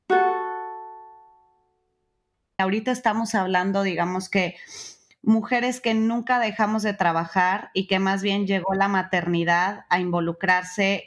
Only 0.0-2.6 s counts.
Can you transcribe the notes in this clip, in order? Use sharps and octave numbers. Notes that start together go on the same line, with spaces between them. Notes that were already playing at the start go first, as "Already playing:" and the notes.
F#4 A4